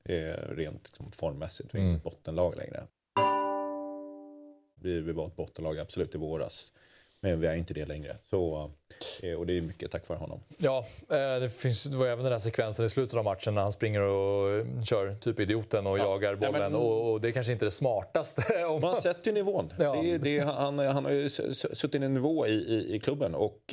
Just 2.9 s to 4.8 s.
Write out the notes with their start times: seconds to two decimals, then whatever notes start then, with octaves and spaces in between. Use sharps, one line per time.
3.17 D4 G4 B5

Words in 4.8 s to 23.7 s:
Vi, vi var ett bottenlag absolut i våras. Men vi är inte det längre. Så, eh, och det är mycket tack vare honom. Ja, eh, det, finns, det var även den här sekvensen i slutet av matchen när han springer och kör typ idioten och ja. jagar bollen. Ja, men, och, och, det är kanske inte är det smartaste. Om... Man sätter ju nivån. Ja. Det, det, han, han har ju suttit i en nivå i, i, i klubben och